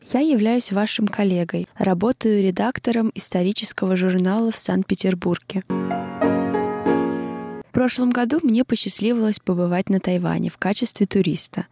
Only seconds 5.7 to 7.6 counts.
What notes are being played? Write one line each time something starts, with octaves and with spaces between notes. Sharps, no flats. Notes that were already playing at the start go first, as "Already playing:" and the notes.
Already playing: C#3 F#3 A#3 C#4
F5
C#3 F#3 A#3 C#4 D#5
G#4
F3 A#3 C#4 G#4